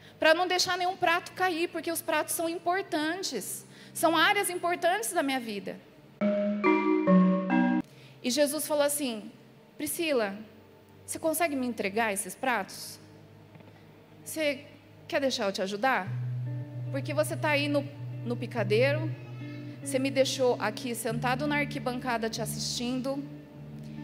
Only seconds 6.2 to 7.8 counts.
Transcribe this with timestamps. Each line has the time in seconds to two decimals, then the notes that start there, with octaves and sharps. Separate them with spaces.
6.21 G#3
6.64 D#4 F#4
7.07 F#3
7.50 B3 D#4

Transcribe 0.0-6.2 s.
Para não deixar nenhum prato cair, porque os pratos são importantes. São áreas importantes da minha vida.